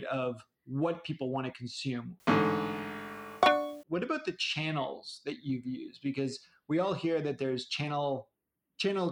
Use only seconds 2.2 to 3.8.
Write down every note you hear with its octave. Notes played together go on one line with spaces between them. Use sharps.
A1 G#2 D3
D4 F#5 C#6